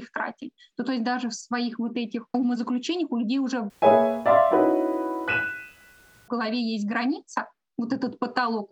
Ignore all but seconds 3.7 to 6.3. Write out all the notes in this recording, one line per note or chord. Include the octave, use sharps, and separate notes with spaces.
A#3 G#4 B4 C#5 E5 G#5
D5 E5 F5 C6
C#4 D#4 E4 F#4 B4
F#6 B6 D#7 E7